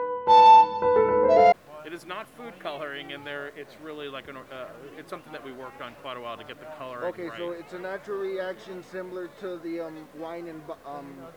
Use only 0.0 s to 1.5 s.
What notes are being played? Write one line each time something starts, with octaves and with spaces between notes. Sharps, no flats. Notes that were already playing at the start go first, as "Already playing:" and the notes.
Already playing: B4
B4 A5
B4
A4
B4
C5
E5
A4 F5